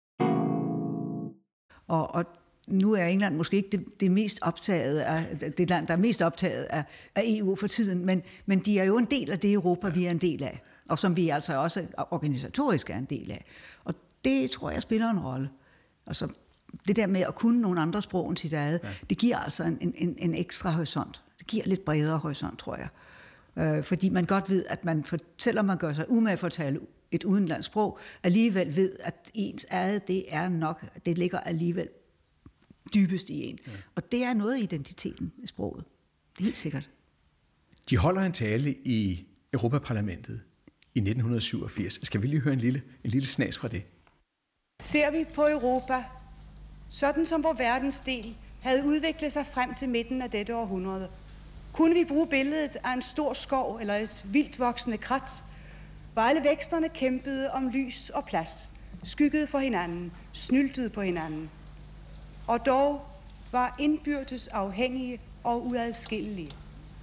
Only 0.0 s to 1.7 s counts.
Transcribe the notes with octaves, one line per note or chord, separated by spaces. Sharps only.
C2 A2 C#3 E3 A#3 F#4